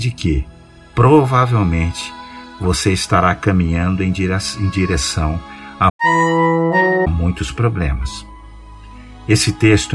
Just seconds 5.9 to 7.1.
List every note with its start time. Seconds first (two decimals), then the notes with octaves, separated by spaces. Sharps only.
6.01 A#5
6.05 E3 B5
6.73 F#3 A#5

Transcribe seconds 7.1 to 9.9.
muitos problemas. Esse texto